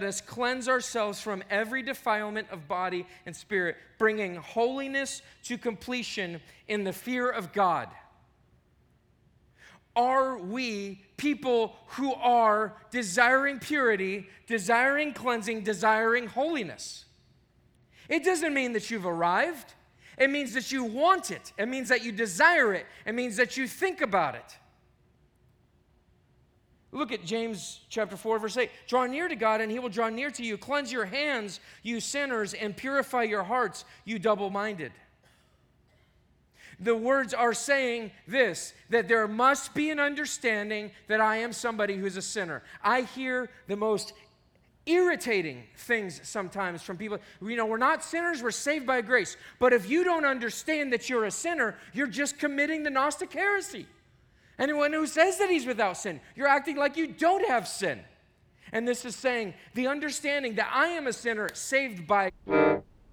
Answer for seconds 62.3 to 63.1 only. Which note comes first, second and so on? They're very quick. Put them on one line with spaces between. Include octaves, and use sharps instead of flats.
G2 D#3 D3